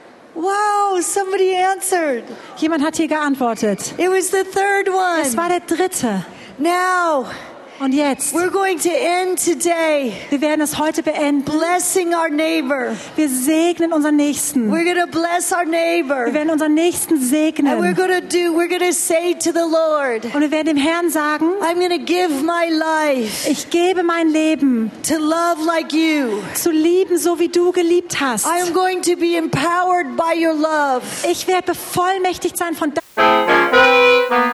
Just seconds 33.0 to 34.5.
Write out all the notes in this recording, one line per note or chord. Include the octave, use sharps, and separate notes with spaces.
A3 C4 E4 G#4
F3 G#3 A#3 C#4
C4 B4
A#3 B3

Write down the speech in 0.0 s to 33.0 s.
Wow, somebody answered. Jemand hat hier geantwortet. It was the third one. Es war der Dritte. Now, Und jetzt, we're going to end today wir werden es heute beenden. blessing our neighbor. Wir segnen unseren Nächsten. We're going to bless our Wir neighbor. werden unseren Nächsten And we're segnen. going to do, we're going to say to the Lord, Und wir werden dem Herrn sagen, I'm going to give my life ich gebe mein Leben to love like you. zu lieben, so wie du geliebt hast. I am going to be empowered by your love Ich werde bevollmächtigt sein von to